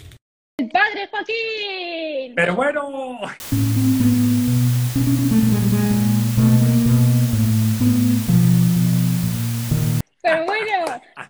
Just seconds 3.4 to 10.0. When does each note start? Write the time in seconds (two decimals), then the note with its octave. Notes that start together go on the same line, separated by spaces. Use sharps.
3.52 A2 C#4
3.76 C4
4.00 A2 B3
4.47 B2
4.95 B2 C#4
5.07 C#4
5.19 C#4
5.31 A3
5.42 A#2 A3
5.52 G#3
5.62 G3
5.72 G#3
5.91 A#2
6.37 B2 A3
6.62 A#3
6.86 B2
7.33 A2
7.80 A2 B3
8.28 B2 F3
8.76 B2
9.23 A#2
9.71 A#2 D#3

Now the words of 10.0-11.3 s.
Pero bueno.